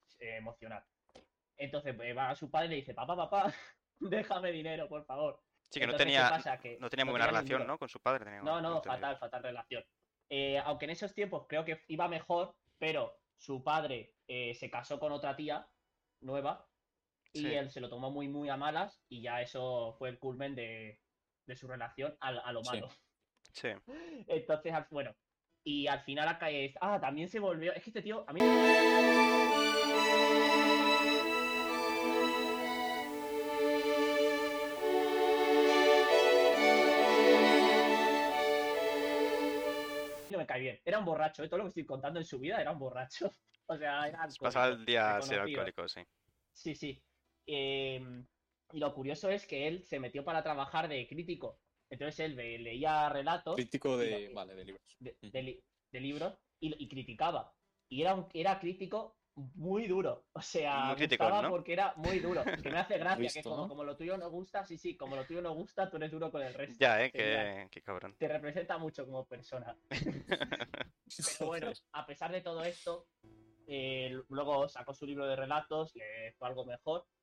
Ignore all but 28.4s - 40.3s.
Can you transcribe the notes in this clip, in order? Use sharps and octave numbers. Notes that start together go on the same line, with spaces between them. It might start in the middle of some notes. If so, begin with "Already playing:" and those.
Already playing: B3 E4 A4
E5 A5
A5 D6
A3 D4 A4 D6 F#6
B5 E6
B5 E6
B5 E6
B3 E4 A4 B5 E6
A5 D6
B5 E6
F#5 B5
D4 A4
D5
D4 F#4 A4
D5
B4 E5
A3 D4 F#4 A4 D5 F#5
B4 E5
F#5 B5
E5 A5
D4 A4 D5 F#5
B4 E5
B4
D5